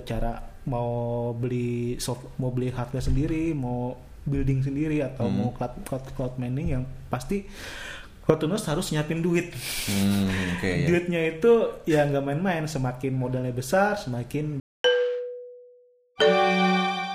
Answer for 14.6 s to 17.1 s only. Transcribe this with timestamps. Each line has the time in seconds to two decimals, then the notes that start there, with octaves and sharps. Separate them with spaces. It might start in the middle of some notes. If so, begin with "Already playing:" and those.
14.84 B4
16.20 F#3 F#4 A4 D5 G5 D6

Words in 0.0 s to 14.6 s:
cara. Mau beli soft mau beli hardware sendiri mau building sendiri atau mau cloud, cloud cloud mining yang pasti Fortuners harus nyiapin duit. Hmm, oke ya. duitnya itu ya nggak main-main. Semakin modalnya besar semakin